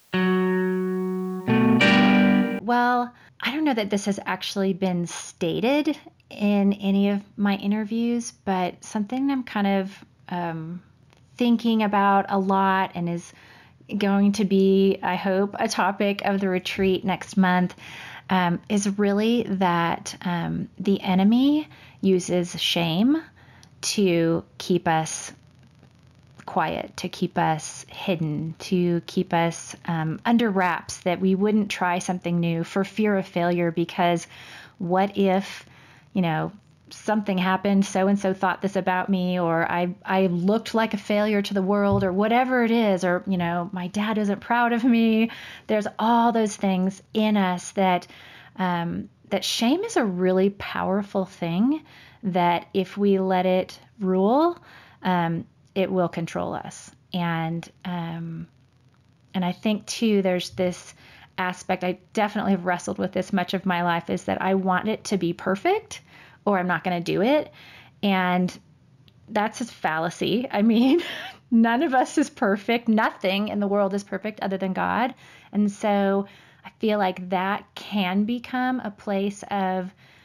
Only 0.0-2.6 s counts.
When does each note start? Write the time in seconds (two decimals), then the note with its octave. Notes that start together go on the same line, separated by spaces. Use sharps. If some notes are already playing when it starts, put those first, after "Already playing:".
0.14 F#3
1.48 B2 A3
1.81 G3 B3 D4 G4 A#4 D5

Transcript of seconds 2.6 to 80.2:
Well, I don't know that this has actually been stated in any of my interviews, but something I'm kind of um, thinking about a lot and is going to be, I hope, a topic of the retreat next month um, is really that um, the enemy uses shame to keep us quiet, to keep us hidden, to keep us um, under wraps, that we wouldn't try something new for fear of failure because what if, you know, something happened, so and so thought this about me, or I, I looked like a failure to the world, or whatever it is, or, you know, my dad isn't proud of me. There's all those things in us that, um, that shame is a really powerful thing that if we let it rule, um, it will control us. And, um, and I think too, there's this aspect, I definitely have wrestled with this much of my life, is that I want it to be perfect or I'm not going to do it. And that's a fallacy. I mean, none of us is perfect. Nothing in the world is perfect other than God. And so I feel like that can become a place of